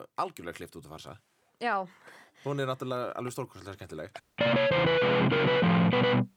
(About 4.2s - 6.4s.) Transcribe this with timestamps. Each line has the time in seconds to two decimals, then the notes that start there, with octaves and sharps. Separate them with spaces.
4.41 C3 F3 A#3 D5
4.56 C#5
4.71 E2 C#3 E3 C5
4.87 B4
5.01 C3 F3 G#3
5.31 C#3 F#3 B3 D4 A#4
5.47 B4
5.62 A2 F3 A3
5.93 B2 G3 B3 B4
6.03 B4